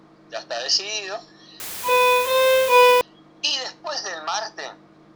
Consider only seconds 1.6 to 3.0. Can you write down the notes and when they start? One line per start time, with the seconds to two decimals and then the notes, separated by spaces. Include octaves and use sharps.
1.85 B4
2.28 C5
2.70 B4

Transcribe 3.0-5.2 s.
Y después del martes,